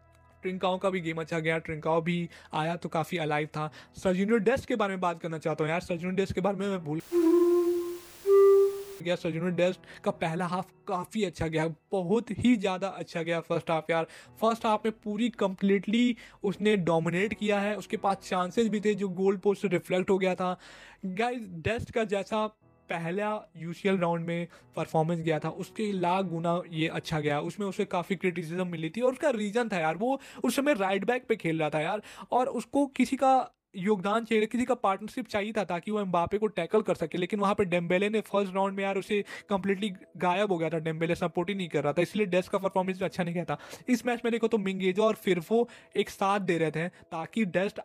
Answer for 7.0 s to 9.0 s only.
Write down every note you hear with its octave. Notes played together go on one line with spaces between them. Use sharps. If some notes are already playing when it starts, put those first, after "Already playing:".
F4
E4
F4
G4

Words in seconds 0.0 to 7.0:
ट्रिंकाओ का भी गेम अच्छा गया, ट्रिंकाओ भी आया तो काफ़ी अलाइव था। सर्जिनो डेस्ट के बारे में बात करना चाहता हूँ यार। सर्जिनो डेस्ट के बारे में मैं भूल